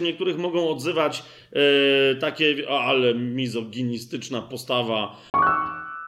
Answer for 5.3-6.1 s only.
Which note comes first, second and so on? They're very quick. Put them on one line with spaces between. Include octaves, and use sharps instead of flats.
C#6 D6 F#6 E6